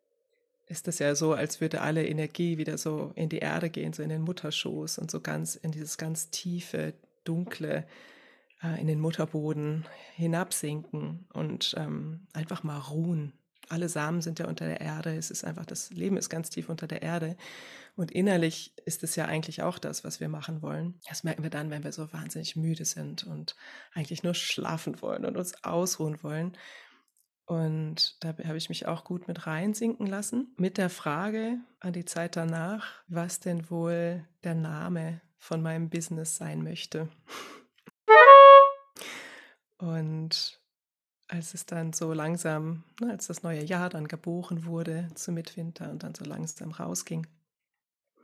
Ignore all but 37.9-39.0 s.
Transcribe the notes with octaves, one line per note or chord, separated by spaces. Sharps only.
A4
D#5
B4
C#5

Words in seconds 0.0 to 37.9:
ist das ja so, als würde alle Energie wieder so in die Erde gehen, so in den Mutterschoß und so ganz in dieses ganz tiefe, dunkle, äh, in den Mutterboden hinabsinken und ähm, einfach mal ruhen. Alle Samen sind ja unter der Erde. Es ist einfach, das Leben ist ganz tief unter der Erde. Und innerlich ist es ja eigentlich auch das, was wir machen wollen. Das merken wir dann, wenn wir so wahnsinnig müde sind und eigentlich nur schlafen wollen und uns ausruhen wollen. Und da habe ich mich auch gut mit reinsinken lassen, mit der Frage an die Zeit danach, was denn wohl der Name von meinem Business sein möchte.